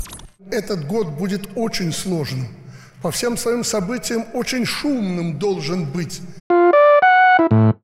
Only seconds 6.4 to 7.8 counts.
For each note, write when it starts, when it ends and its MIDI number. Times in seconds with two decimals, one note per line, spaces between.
6.50 6.71 65
6.73 6.99 74
7.02 7.37 78
7.39 7.47 64
7.51 7.71 45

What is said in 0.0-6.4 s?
Этот год будет очень сложным. По всем своим событиям очень шумным должен быть.